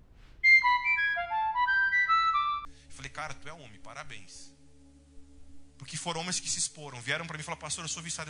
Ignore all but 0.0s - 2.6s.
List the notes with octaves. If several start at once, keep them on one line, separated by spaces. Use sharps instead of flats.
C7
B5
D7
G#6
F5
A5
B5
G6
B6
E6
D6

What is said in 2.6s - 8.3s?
Eu falei, cara, tu é homem, parabéns. Porque foram homens que se exporam, vieram para mim e falaram, pastor, eu sou viciado